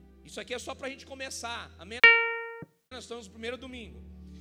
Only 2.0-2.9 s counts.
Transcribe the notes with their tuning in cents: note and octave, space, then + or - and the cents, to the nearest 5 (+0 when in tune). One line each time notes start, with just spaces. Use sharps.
A#4 -20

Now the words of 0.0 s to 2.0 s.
Isso aqui é só para a gente começar, amém?